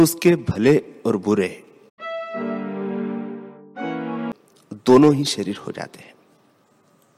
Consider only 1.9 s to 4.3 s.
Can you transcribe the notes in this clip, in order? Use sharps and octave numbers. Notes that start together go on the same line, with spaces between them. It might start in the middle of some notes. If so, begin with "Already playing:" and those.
E5
D3 G3 A#3
E3 A#3 C#4 F#5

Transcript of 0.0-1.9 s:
उसके भले और बुरे